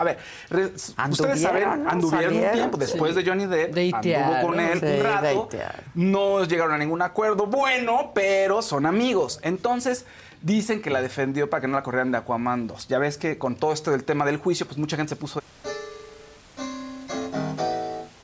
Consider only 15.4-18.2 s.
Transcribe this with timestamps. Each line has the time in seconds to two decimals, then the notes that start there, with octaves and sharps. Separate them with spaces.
15.65 D4 G#4 A4 D5
16.57 C4 D4 C5 C#5
17.08 F2 A2 D4 C#5 G#5 C6
17.33 C2 G#2 D#3 G#3
17.58 A2 E3 B3 D#4 G4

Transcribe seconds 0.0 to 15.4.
A ver, ustedes saben, anduvieron un tiempo después sí. de Johnny Depp, Datearon, anduvo con él sí, un rato, no llegaron a ningún acuerdo, bueno, pero son amigos. Entonces, dicen que la defendió para que no la corrieran de Aquaman 2. Ya ves que con todo esto del tema del juicio, pues mucha gente se puso